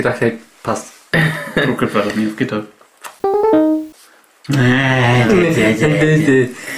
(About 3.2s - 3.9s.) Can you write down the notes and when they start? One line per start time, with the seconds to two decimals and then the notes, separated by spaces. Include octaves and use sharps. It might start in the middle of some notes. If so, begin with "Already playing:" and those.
3.24 G4
3.34 G#4
3.43 A4
3.53 D#4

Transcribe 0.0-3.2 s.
gedacht, hey, passt. Druckcrypt war doch nie auf GitHub.